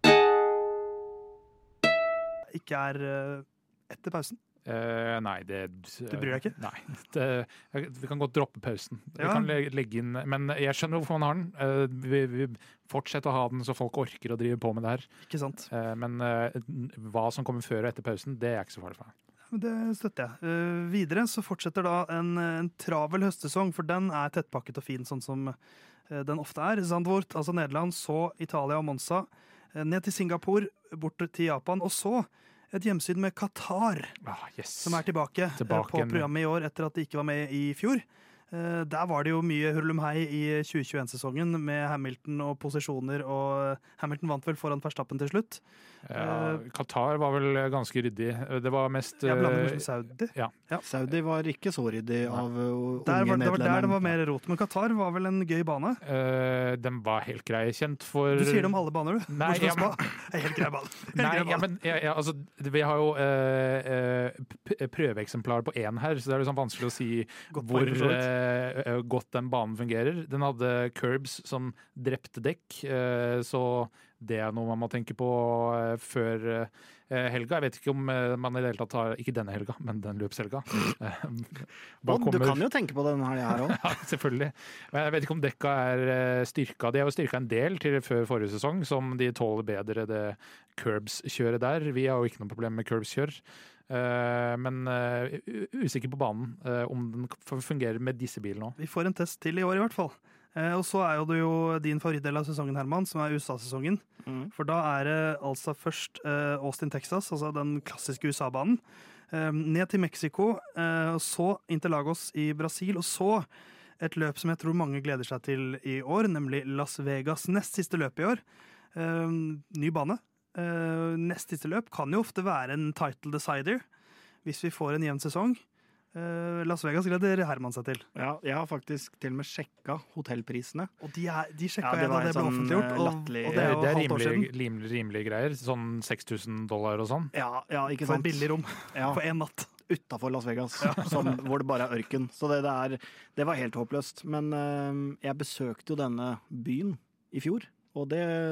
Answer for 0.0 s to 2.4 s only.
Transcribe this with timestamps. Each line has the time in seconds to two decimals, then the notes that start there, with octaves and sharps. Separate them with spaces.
0.04 G#4 D#5 F#5 A5
1.84 E5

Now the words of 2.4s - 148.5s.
ikke er etter pausen? Eh, nei, det Det bryr deg ikke? Nei. Det, vi kan godt droppe pausen. Vi Ja. kan legge, legge inn Men jeg skjønner hvorfor man har den. Uh, vi, vi fortsetter å ha den så folk orker å drive på med det her. Ikke sant? Uh, men hva som kommer før og etter pausen, det er ikke så farlig for meg. Det støtter jeg. Videre så fortsetter da en, en travel høstsesong, for den er tettpakket og fin, sånn som den ofte er. Zandvoort, altså Nederland, så Italia og Monza. ned til Singapore, bort til Japan, og så et hjemsyn med Qatar, Ah, yes. som er tilbake, eh, Tilbake på programmet i år etter at de ikke var med i fjor. Eh, Der var det jo mye hurlumhei i 2021-sesongen med Hamilton og posisjoner, og Hamilton vant vel foran Verstappen til slutt. Ja, Qatar var vel ganske ryddig. Det var mest Jeg blander med Saudi. Ja. Saudi. Saudi var ikke så ryddig av uh, Der unge var, det var der det var mer rot, men Qatar var vel en gøy bane? eh, Den var helt grei. Kjent for Du sier det om alle baner, du. Nei, ja, men- Helt grei bane. Nei, ja, men ja, ja, altså, vi har jo eh, eh, prøveeksemplar på én her, så det er liksom vanskelig å si Godt hvor poeng, eh, godt den banen fungerer. Den hadde curbs som drepte dekk, eh, så det er noe man må tenke på eh, før eh, helga. Jeg vet ikke om eh, man i det hele tatt har Ikke denne helga, men den løpshelga. Eh, du kan jo tenke på denne helga her òg. ja, selvfølgelig. Men jeg vet ikke om dekka er styrka. De er jo styrka en del til før forrige sesong, som de tåler bedre det curbs-kjøret der. Vi har jo ikke noe problem med curbs-kjør. Eh, men eh, usikker på banen, eh, om den fungerer med disse bilene òg. Vi får en test til i år, i hvert fall. Eh, og så er jo det jo din favorittdel av sesongen, Herman, som er USA-sesongen. Mm. For da er det altså først eh, Austin, Texas, altså den klassiske USA-banen. Eh, ned til Mexico, eh, og så Interlagos i Brasil, og så et løp som jeg tror mange gleder seg til i år, nemlig Las Vegas. Nest siste løp i år. Ny bane. Eh, nest siste løp kan jo ofte være en title decider, hvis vi får en jevn sesong. Eh, Las Vegas gleder Herman seg til. Ja, jeg har faktisk til og med sjekka hotellprisene. Og de, er, de sjekka Ja, det jeg da det ble sånn, offentliggjort, eh, og, og det er jo det er rimelige, siden. rimelige, rimelige greier. Sånn 6000 dollar og sånn. Ja, ja ikke For sant? et billig rom Ja, på én natt. Utafor Las Vegas, som, hvor det bare er ørken. Så det, der, det var helt håpløst. Men uh, jeg besøkte jo denne byen i fjor, og det,